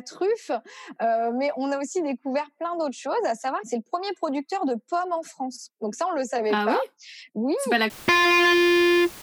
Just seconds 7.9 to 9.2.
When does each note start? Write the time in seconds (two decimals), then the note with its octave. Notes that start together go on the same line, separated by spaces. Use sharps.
8.09 F4 C6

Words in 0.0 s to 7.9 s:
truffe, euh, mais on a aussi découvert plein d'autres choses, à savoir que c'est le premier producteur de pommes en France. Donc ça, on le savait ah pas. Oui, oui. C'est pas la